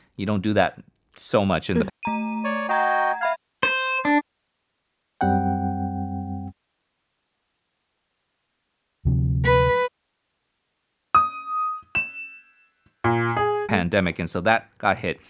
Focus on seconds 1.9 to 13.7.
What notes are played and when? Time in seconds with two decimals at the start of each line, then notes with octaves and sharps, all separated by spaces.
2.03 A3 A#5 D#7
2.44 C#5 D5
2.69 F#4 D#5 F#5 G5 A#5 G#6
3.21 E5 F5 B5 G#6
3.63 C5
4.05 D4
5.21 F#2 G3 C4 F#5 G5
9.05 D2 C3 F3
9.45 B4
11.15 D#6
11.95 E7
13.04 A#2
13.37 G#4